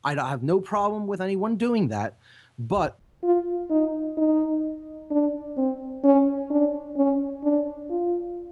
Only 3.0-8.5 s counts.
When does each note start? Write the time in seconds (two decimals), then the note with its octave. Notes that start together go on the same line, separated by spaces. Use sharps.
3.24 F4
3.71 D#4
4.17 D#4
5.11 D4
5.57 C4
6.04 C#4
6.51 D4
6.97 C#4
7.44 D4
7.90 F4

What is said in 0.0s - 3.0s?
I have no problem with anyone doing that. But